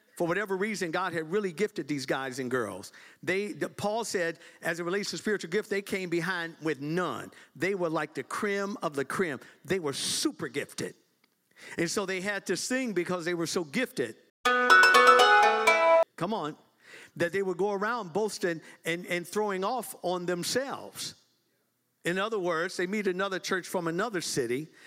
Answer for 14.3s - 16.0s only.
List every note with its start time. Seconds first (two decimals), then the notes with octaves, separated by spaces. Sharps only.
14.45 B3
14.70 F#4 E6
14.83 E6
14.94 B3 C#6
15.07 E6
15.19 G#4 F#5
15.43 A3
15.67 E4